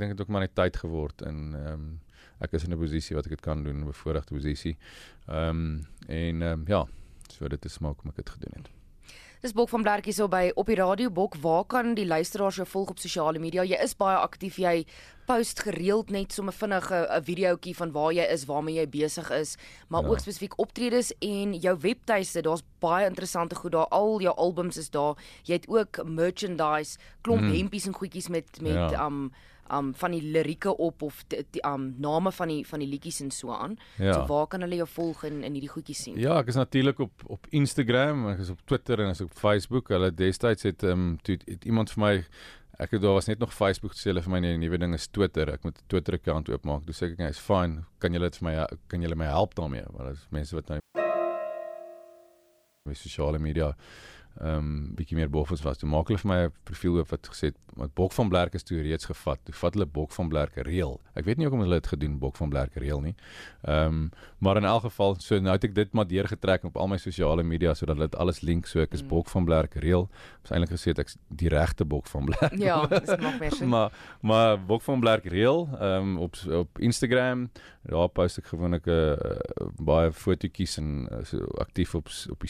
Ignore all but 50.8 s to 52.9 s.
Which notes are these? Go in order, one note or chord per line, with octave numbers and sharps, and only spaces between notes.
F4 C#5 D#5 E5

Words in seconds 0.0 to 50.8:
dink dit het ook maar net tyd geword en ehm um, ek is in 'n posisie wat ek dit kan doen, 'n bevoordeelde posisie. Ehm um, en ehm um, ja, so dit is maar hoe ek dit gedoen het. Dis Bok van Blerkie so by op die radio Bok. Waar kan die luisteraars jou volg op sosiale media? Jy is baie aktief. Jy post gereeld net sommer vinnige 'n videoetjie van waar jy is, waarmee jy besig is, maar ja. ook spesifiek optredes en jou webtuiste. Daar's baie interessante goed daar. Al jou albums is daar. Jy het ook merchandise, klomp mm. hempies en goedjies met met ja. um um van die lirieke op of die, um name van die van die liedjies en so aan. Ja. So waar kan hulle jou volg in in hierdie goedjies sien? Ja, ek is natuurlik op op Instagram, ek is op Twitter en ek is op Facebook. Hulle destyds het um toe het, het iemand vir my ek het daar was net nog Facebook sê hulle vir my nee, die nuwe ding is Twitter. Ek moet 'n Twitter account oopmaak. Toe sê ek net, "Is fine. Kan julle dit vir my kan julle my help daarmee?" Want daar's mense wat nou